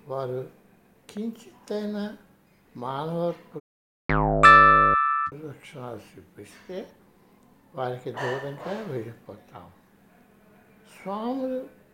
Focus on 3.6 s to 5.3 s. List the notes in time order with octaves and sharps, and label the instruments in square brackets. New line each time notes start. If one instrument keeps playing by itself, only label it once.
[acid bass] G#1
[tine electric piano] D6 E6 A6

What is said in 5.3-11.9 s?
లక్షణాలు చూపిస్తే వారికి దూరంగా వెళ్ళిపోతాం. స్వాములు